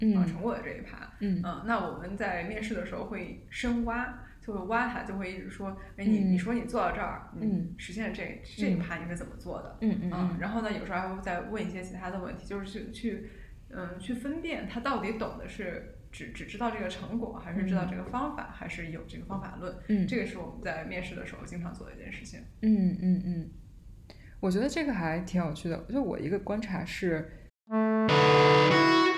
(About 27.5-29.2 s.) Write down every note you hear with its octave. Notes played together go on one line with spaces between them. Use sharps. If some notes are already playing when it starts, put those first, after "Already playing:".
A3
D3 D#4 B4
E4 F#4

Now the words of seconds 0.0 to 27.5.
啊，成果的这一趴，嗯，那我们在面试的时候会深挖，就会挖他，就会一直说，哎，你你说你做到这儿，嗯，实现这这一趴你是怎么做的？嗯嗯，然后呢，有时候还会再问一些其他的问题，就是去去，嗯，去分辨他到底懂的是只只知道这个成果，还是知道这个方法，还是有这个方法论？嗯，这个是我们在面试的时候经常做的一件事情。嗯嗯嗯，我觉得这个还挺有趣的，就我一个观察是。